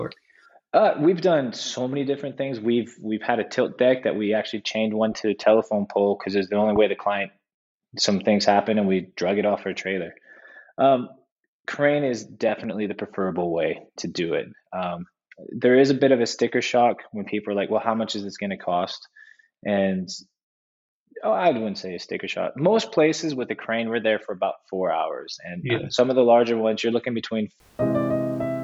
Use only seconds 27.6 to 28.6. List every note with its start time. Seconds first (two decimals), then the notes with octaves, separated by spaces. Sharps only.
27.79 C3 E3 G#3 D#5
27.95 D5
28.10 D#5
28.40 E5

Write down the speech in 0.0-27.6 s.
work? Uh, we've done so many different things. We've we've had a tilt deck that we actually chained one to a telephone pole because it's the only way the client some things happen, and we drug it off our trailer. Um, crane is definitely the preferable way to do it. Um, there is a bit of a sticker shock when people are like, "Well, how much is this going to cost?" And oh, I wouldn't say a sticker shock. Most places with a crane, we're there for about four hours, and yeah. some of the larger ones, you're looking between